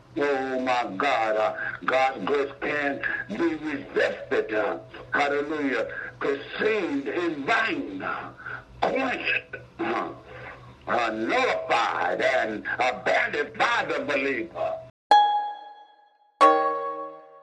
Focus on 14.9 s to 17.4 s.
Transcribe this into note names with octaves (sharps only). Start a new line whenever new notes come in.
G#5
D#3 C#5 C#6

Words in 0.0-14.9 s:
Oh my God, uh, God's grace can be resisted. Uh, hallelujah. Perceived in vain, uh, quenched, uh, uh, nullified, and abandoned by the believer,